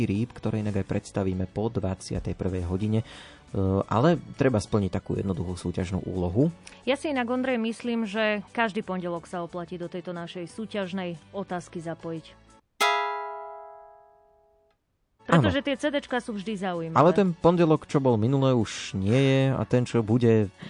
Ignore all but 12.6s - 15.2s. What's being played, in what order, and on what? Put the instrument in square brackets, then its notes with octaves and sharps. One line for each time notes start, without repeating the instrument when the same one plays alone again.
[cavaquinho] G#4 E5 F5 B5